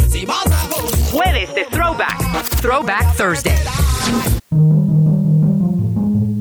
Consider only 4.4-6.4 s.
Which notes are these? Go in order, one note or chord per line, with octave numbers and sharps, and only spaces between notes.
D#3
G3
D#3
G3
D#3
G3
F3
A2
G#3
A2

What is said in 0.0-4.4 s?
Si vas a Jueves de Throwback. Throwback Thursday.